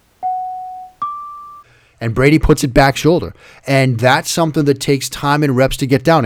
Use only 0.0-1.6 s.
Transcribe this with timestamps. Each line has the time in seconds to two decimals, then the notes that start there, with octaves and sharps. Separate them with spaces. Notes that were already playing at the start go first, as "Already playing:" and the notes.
0.23 F#5
1.02 D6